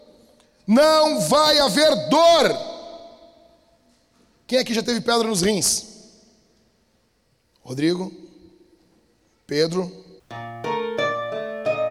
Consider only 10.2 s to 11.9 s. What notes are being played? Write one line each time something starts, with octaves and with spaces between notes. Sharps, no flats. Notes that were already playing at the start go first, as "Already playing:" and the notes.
A#2
A3 A#4
A#2 D5
A3
A#2 D#5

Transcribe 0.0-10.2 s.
Não vai haver dor. Quem aqui já teve pedra nos rins? Rodrigo? Pedro?